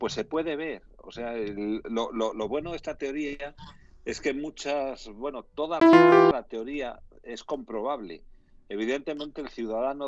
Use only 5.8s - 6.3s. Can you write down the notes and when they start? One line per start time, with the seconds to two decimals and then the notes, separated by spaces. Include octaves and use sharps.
5.81 E4
5.93 E3 F4
6.12 G4